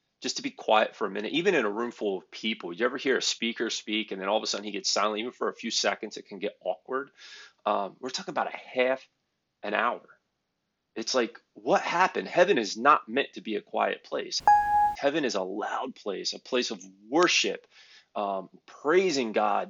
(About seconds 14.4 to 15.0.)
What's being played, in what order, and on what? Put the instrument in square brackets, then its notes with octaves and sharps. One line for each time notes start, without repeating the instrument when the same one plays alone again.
[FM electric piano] G#5